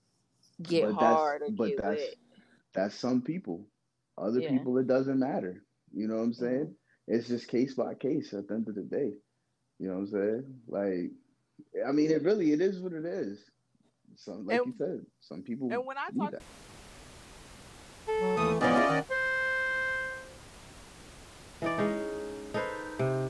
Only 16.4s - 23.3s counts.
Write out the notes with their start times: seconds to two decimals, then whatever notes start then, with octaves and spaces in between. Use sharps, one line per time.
18.08 A4
18.20 F#3
18.37 D#2 E3 A3 D#6
18.61 G#2 E3 F3 B3 C#4 D5 D#5
18.76 E4 F4 G#4
18.89 D#3 A#3 F#5
19.11 C5
21.62 E3 D#4 D5
21.78 G#3 C#4 D#4
22.54 D#4 A4 B4 C5
22.99 C3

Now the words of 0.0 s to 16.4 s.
get but hard or that's but get that's wet. that's some people. Other Yeah. people it doesn't matter. You know what I'm mm-hmm. saying? It's just case by case at the end of the day. You know what I'm saying? Like I mean it really it is what it is. Some like And- you said, some people And when I talked that.